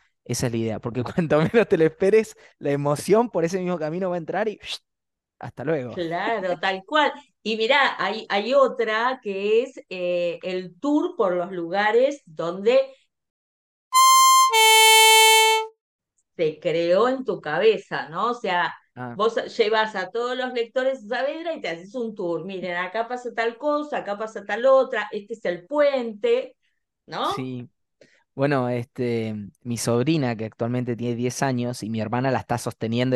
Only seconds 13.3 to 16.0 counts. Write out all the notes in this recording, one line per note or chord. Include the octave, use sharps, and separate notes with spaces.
C6
A4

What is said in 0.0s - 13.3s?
Esa es la idea, porque cuanto menos te lo esperes, la emoción por ese mismo camino va a entrar y hasta luego. Claro, tal cual. Y mirá, hay, hay otra que es eh, el tour por los lugares donde